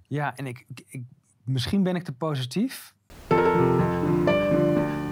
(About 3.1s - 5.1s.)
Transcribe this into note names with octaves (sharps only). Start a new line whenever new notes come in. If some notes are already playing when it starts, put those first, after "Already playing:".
F2 A4
A#4
A4
C3 F3
F2
D3 F3
G2 D5
D3 F3
D2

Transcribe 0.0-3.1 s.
Ja, en ik, ik, ik- misschien ben ik te positief.